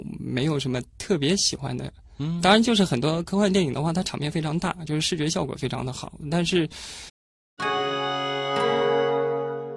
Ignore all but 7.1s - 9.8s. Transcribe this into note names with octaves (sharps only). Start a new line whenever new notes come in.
C#3 F#4 G#4 F#5 G#5
A#3 B5